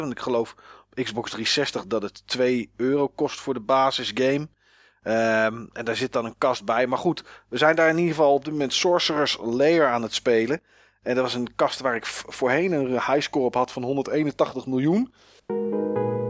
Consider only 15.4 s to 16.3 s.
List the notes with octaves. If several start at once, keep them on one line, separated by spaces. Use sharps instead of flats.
G#3 F#4 A#4
D#4 G#4 B4
A#2 G#4 B4